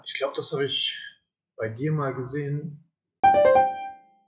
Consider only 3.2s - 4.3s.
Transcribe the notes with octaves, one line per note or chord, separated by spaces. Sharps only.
G5
D5
C5
G5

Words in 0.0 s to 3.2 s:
Ich glaube, das habe ich bei dir mal gesehen.